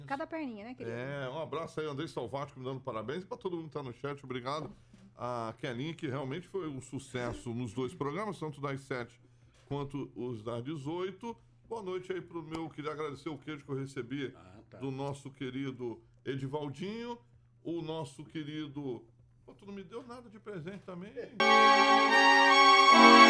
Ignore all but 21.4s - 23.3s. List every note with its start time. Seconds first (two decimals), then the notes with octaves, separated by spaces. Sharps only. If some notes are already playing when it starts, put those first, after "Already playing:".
Already playing: A3 C#4 G4 C#6
22.09 C#4 G4 A#5
22.51 C#6
22.93 A#3 C#4 E4 G4